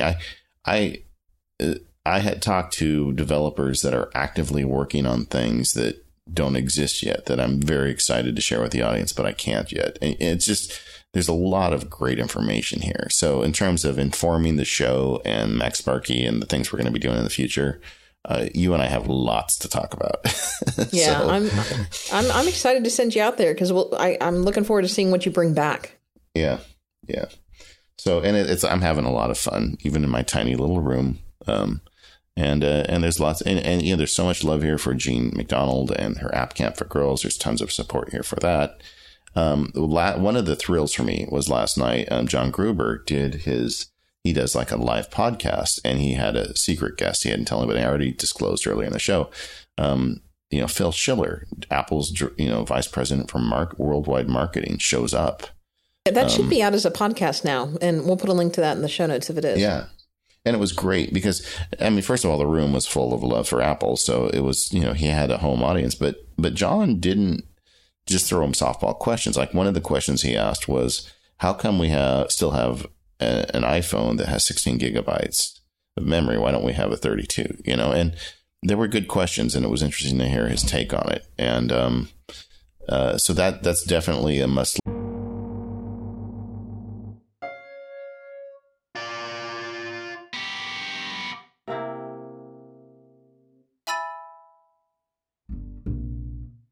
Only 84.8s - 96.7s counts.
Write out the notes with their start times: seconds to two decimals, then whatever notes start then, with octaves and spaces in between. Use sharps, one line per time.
84.86 G#1 G2 A#3
87.42 C#5 F5
88.95 F4 D5
90.34 B3 G4
91.68 C3 A#3 C4 E4
93.87 E5 G#5 B5 E6 A6 D#7
95.49 G1 D3
95.86 A#1 C3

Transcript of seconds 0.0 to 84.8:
I, I, uh, I had talked to developers that are actively working on things that don't exist yet that I'm very excited to share with the audience, but I can't yet. It's just, there's a lot of great information here. So in terms of informing the show and MacSparky and the things we're going to be doing in the future, uh, you and I have lots to talk about. yeah, so. I'm, I'm I'm excited to send you out there because we'll, I I'm looking forward to seeing what you bring back. Yeah, yeah. So and it, it's I'm having a lot of fun even in my tiny little room. Um, and uh, and there's lots and, and you know there's so much love here for Jean MacDonald and her app camp for girls. There's tons of support here for that. Um, one of the thrills for me was last night. Um, John Gruber did his. He does like a live podcast, and he had a secret guest. He hadn't told anybody. I already disclosed earlier in the show. Um, you know, Phil Schiller, Apple's you know vice president for mark, worldwide marketing, shows up. That should um, be out as a podcast now, and we'll put a link to that in the show notes if it is. Yeah, and it was great because I mean, first of all, the room was full of love for Apple, so it was you know he had a home audience, but but John didn't just throw him softball questions. Like one of the questions he asked was, "How come we have still have a, an iPhone that has 16 gigabytes of memory? Why don't we have a 32?" You know, and there were good questions, and it was interesting to hear his take on it. And um, uh, so that that's definitely a must